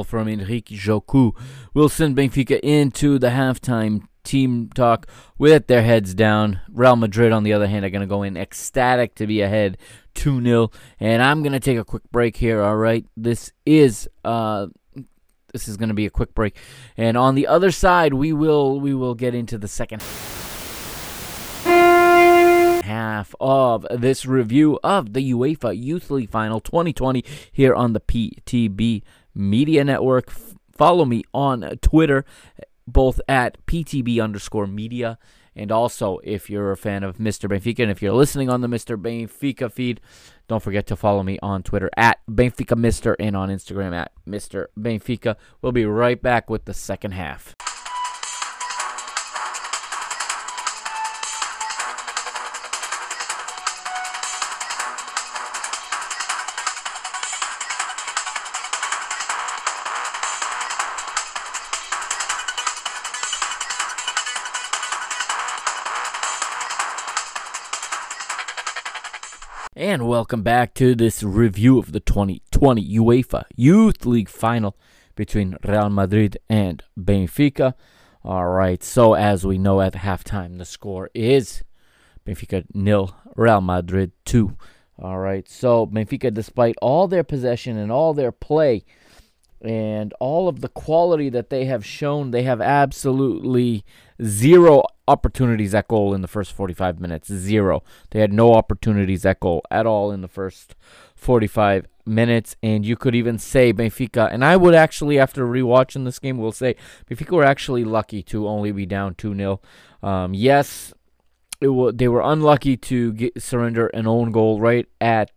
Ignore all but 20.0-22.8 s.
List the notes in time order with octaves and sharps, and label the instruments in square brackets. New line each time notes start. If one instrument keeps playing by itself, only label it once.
[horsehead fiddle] F4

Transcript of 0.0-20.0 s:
from Henrique Jocu will send Benfica into the halftime team talk with their heads down. Real Madrid, on the other hand, are going to go in ecstatic to be ahead 2 0. And I'm going to take a quick break here, all right? This is. Uh, this is going to be a quick break and on the other side we will we will get into the second